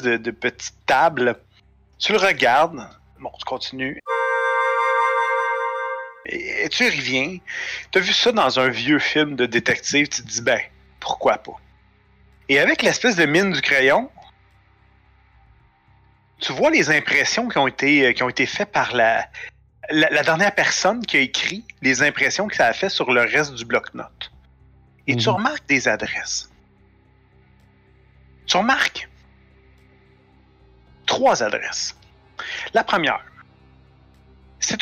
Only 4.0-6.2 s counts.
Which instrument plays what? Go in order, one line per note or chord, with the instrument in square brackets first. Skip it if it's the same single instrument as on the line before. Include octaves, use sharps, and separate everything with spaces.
[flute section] A#4 C5 A#5 D6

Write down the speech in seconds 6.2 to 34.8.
et, et tu y reviens. Tu as vu ça dans un vieux film de détective, tu te dis, ben, pourquoi pas? Et avec l'espèce de mine du crayon, tu vois les impressions qui ont été, qui ont été faites par la, la, la dernière personne qui a écrit, les impressions que ça a fait sur le reste du bloc-notes. Et tu Mhm. remarques des adresses. Tu remarques trois adresses. La première, c'est